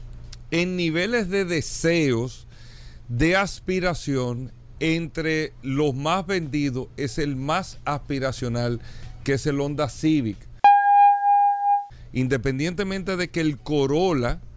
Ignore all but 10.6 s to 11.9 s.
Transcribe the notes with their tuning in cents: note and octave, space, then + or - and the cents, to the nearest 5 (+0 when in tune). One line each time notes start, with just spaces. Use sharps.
G#5 -40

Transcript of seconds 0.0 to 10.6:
en niveles de deseos, de aspiración, entre los más vendidos es el más aspiracional, que es el Honda Civic.